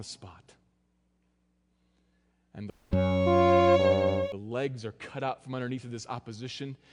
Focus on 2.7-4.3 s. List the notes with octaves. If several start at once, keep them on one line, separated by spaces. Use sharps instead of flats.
F#2 C#4 C#5
F4
G2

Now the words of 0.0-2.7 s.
spot. And